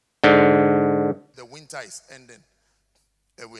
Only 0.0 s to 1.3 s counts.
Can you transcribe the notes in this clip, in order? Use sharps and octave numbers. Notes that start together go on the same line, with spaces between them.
G#2 D3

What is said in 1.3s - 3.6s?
the winter is ending and we